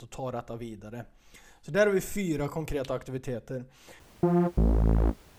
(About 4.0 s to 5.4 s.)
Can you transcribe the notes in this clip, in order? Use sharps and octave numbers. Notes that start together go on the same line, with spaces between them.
F3
A1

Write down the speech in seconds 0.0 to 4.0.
och ta detta vidare. Så där har vi fyra konkreta aktiviteter